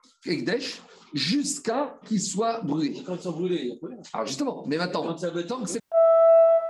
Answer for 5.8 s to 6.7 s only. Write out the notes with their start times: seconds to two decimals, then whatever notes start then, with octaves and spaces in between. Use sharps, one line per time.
5.94 E5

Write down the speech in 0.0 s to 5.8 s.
ekdesh jusqu'à qu'ils soient brûlés. Quand ils sont brûlés, il y a pas Alors justement, mais maintenant, tant que c'est